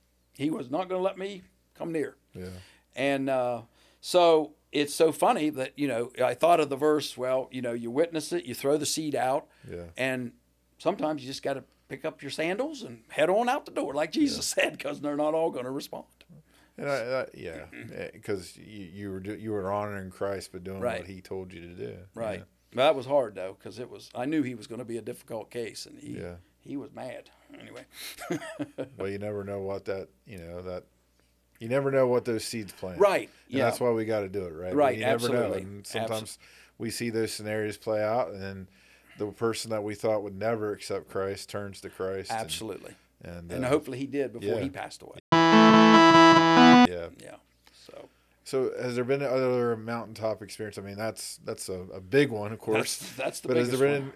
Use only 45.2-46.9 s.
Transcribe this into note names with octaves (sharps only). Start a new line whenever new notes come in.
E3
A3
E3
E4
E3
E3
B3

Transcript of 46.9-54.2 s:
Yeah. Yeah. So So, has there been other mountaintop experience? I mean, that's that's a, a big one, of course. that's that's the but has there been one.